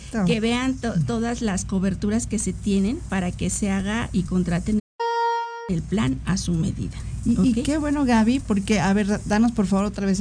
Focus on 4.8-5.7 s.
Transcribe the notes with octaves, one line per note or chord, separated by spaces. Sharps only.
A#4